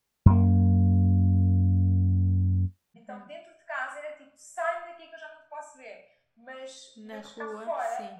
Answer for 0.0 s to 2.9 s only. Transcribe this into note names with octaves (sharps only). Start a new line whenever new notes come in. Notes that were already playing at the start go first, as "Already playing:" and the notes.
F#2 A#3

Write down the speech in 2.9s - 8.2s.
Então dentro de casa era tipo, sai daqui que eu já não te posso ver mas na rua, fora sim.